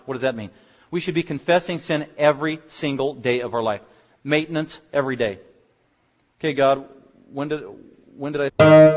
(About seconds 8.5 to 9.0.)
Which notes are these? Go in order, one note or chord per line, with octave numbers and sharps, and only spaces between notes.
D#3